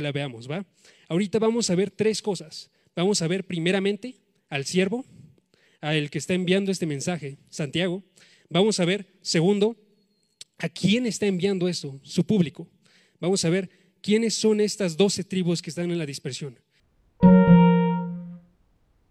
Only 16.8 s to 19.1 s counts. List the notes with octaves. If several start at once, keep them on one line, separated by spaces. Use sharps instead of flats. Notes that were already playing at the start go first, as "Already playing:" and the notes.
F#3 A#4
F3